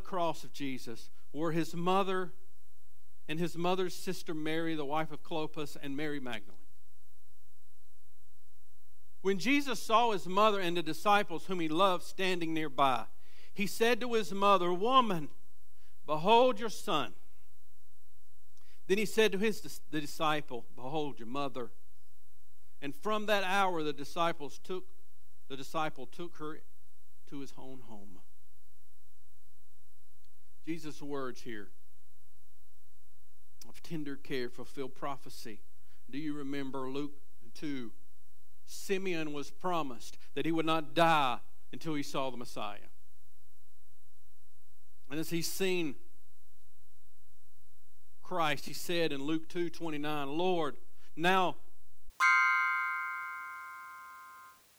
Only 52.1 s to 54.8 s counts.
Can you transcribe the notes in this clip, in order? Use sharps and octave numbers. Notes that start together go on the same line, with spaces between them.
C6 D#6 F6 G6 C7 C#7